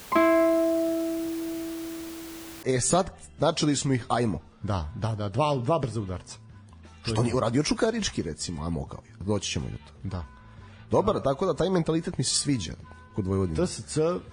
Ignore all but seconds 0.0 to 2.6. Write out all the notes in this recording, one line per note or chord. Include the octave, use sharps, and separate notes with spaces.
E4 C6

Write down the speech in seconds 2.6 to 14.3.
e sad načeli smo ih, ajmo. Da, da, da, dva, dva brza udarca. Što nije uradio Čukarički recimo, a mogao je. Doći ćemo i do toga. Da. Dobar, tako da taj mentalitet mi se sviđa kod Vojvodine. TSC,